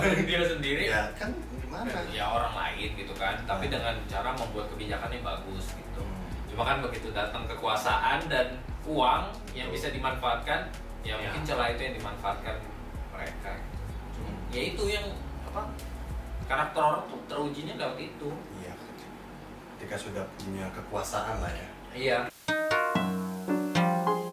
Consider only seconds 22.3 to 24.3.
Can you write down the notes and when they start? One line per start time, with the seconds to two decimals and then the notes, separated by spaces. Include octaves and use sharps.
22.48 D#4
22.71 F4 F#4 A#4
22.95 F#2 E5
23.48 F#3 D4
23.75 F3 G3
24.06 G#4 C6